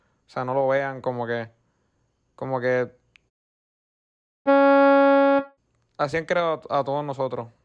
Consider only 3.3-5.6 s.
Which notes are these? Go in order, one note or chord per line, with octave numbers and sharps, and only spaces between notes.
C#4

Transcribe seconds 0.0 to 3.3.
sea, no lo vean como que, como que